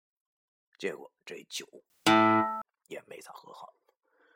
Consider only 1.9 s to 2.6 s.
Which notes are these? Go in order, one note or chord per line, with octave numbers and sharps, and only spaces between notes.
A2